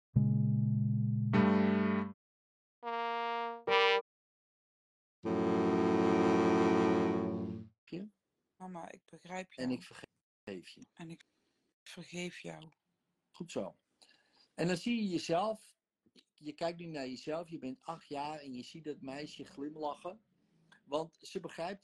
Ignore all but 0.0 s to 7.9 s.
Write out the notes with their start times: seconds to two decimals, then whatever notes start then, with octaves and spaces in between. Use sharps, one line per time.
0.16 A#2 C#3 G#3
1.33 G2 G3 A3
2.84 A#3
3.67 G3 A#4 B5 D6
5.24 F#2 A2 F3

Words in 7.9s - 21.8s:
je. Mama, ik begrijp je. En ik vergeef je. En ik vergeef jou. Goed zo. En dan zie je jezelf, je kijkt nu naar jezelf, je bent acht jaar en je ziet dat meisje glimlachen. Want ze begrijpt